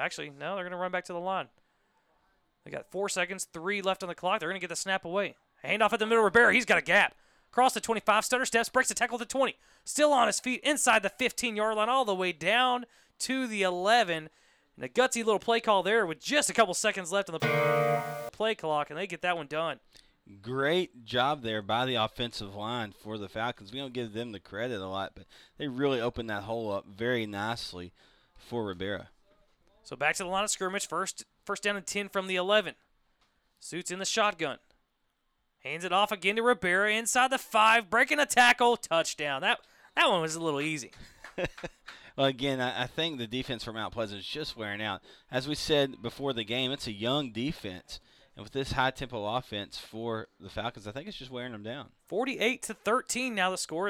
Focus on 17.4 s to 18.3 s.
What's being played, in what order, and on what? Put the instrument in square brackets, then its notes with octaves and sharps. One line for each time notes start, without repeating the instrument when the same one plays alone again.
[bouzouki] D3 D#3 A#3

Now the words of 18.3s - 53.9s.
play clock, and they get that one done. Great job there by the offensive line for the Falcons. We don't give them the credit a lot, but they really opened that hole up very nicely for Rivera. So back to the line of scrimmage. First, first down and 10 from the 11. Suits in the shotgun. Hands it off again to Rivera inside the five, breaking a tackle, touchdown. That that one was a little easy. Well, again, I, I think the defense from Mount Pleasant is just wearing out. As we said before the game, it's a young defense. And with this high tempo offense for the Falcons, I think it's just wearing them down. 48 to 13 now the score.